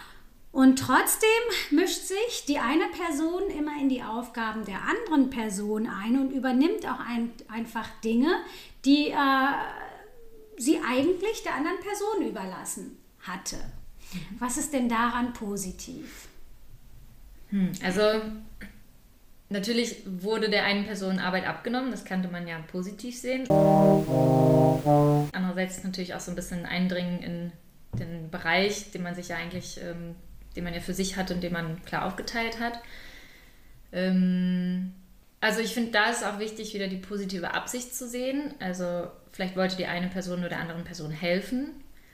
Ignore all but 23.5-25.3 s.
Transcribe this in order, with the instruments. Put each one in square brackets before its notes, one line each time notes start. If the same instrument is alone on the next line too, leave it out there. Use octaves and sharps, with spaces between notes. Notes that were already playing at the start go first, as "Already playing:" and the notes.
Already playing: [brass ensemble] D#3 G3
C3 D#3
D3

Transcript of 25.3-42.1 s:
Andererseits natürlich auch so ein bisschen Eindringen in den Bereich, den man sich ja eigentlich ähm, den man ja für sich hat und den man klar aufgeteilt hat. Ähm, also ich finde, da ist auch wichtig, wieder die positive Absicht zu sehen. Also vielleicht wollte die eine Person nur der anderen Person helfen.